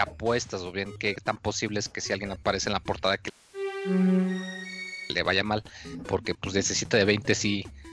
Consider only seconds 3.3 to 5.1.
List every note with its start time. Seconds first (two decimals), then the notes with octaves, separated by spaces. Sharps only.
3.53 G4
3.84 F#3
4.26 A#6
4.61 C#7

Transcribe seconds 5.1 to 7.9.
le vaya mal, porque pues sitio de 20 sí,